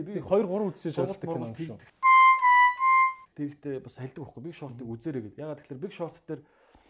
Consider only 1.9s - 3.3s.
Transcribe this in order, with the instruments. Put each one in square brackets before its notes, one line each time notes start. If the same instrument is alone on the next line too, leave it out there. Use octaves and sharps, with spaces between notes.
[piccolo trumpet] C6
B5
C6